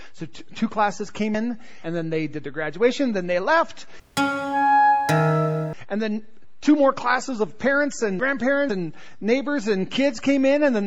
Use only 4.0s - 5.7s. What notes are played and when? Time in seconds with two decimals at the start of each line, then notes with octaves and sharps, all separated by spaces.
4.17 C#4
4.53 G#5
5.09 D#3 E5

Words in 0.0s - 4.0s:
So t- two classes came in, and then they did their graduation, then they left,